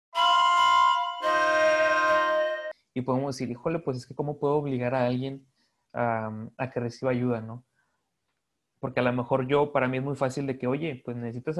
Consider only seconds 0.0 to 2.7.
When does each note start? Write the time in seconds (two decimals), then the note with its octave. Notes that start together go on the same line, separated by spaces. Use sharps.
0.16 F5 B5 C6
0.57 B5
1.23 D#4 F4 C5 D#5
2.08 D#5